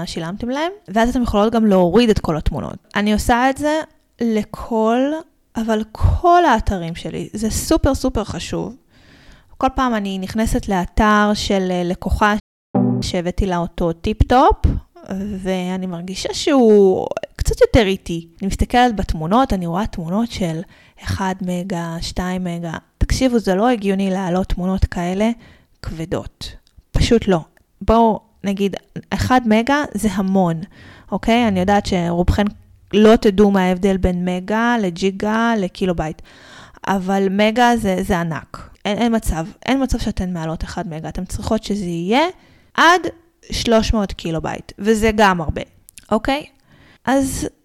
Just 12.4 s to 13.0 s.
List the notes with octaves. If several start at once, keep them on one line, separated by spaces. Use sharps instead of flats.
B2 G3 B3